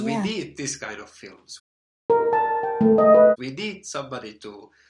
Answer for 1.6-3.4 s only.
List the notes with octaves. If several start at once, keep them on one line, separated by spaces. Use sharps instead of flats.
A#4
A5
G5
A3
D#5
B4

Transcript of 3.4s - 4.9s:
We need somebody to